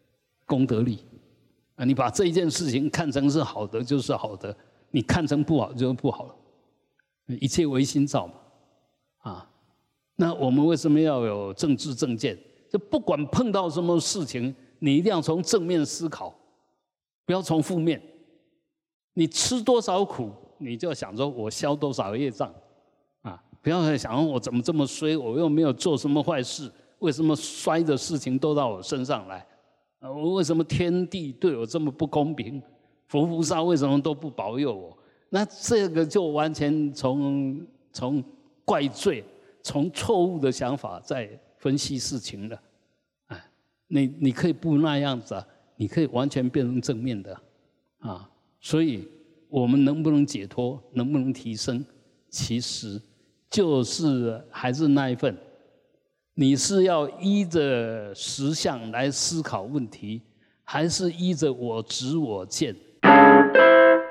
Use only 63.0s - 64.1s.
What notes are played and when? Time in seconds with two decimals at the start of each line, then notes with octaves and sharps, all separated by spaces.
63.04 G2 C#3 G#3 A4 C#5 F5
63.55 E4 C5